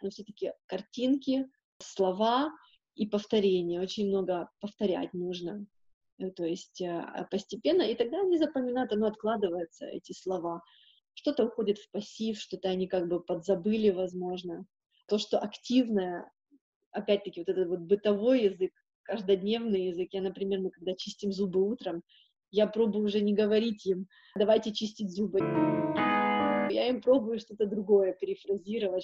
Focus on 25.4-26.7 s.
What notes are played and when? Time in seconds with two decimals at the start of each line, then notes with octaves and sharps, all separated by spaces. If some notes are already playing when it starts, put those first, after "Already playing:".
Already playing: D3 F3 A3 E4
25.55 D#4
25.97 G#3 B3 D#4 G#4 B4
26.40 D4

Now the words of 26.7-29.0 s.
я им пробую что-то другое перефразировать,